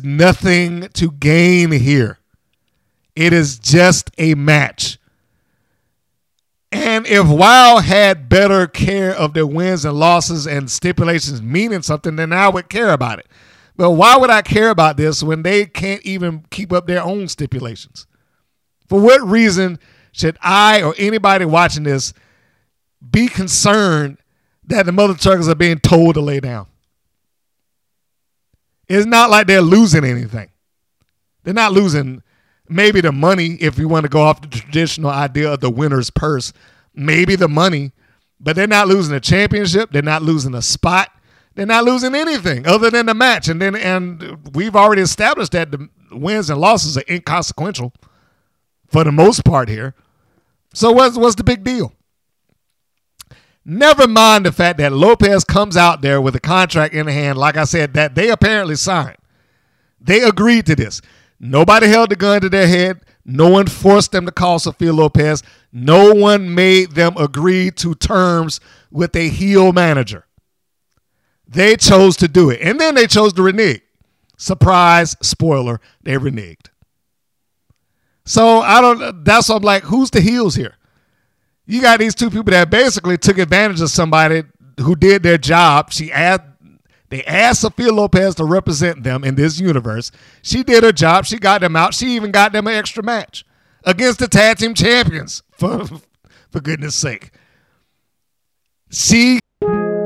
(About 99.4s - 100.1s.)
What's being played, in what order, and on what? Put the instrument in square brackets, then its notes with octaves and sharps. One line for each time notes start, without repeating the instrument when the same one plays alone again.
[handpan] G#4
F3
G#3